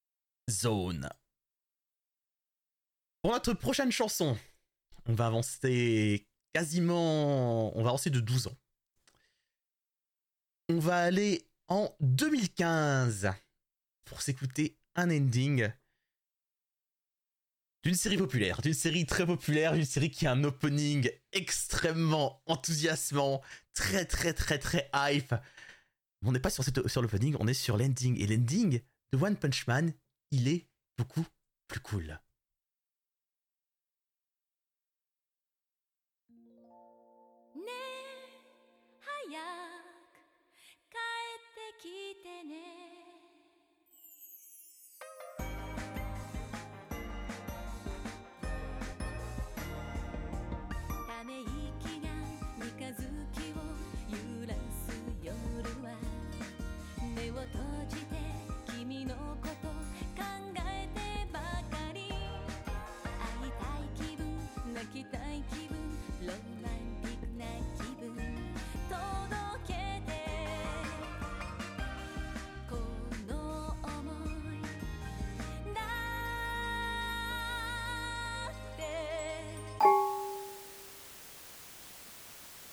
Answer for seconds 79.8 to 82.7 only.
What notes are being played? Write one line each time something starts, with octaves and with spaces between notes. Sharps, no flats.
G4 G#5 A5